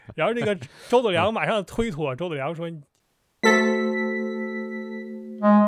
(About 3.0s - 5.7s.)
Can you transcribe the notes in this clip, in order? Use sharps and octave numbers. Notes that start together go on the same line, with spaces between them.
A3 F#4 A4 C5 B6
G#3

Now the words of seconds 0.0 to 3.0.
然后这个周子良马上推脱，周子良说，